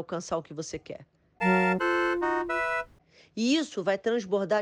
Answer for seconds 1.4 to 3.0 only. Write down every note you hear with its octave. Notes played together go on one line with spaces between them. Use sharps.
F#3 A#4 F5 A5
F4 A4 C5 F#6
D#4 F#4
B4 E5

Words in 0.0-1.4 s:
a alcançar o que você quer.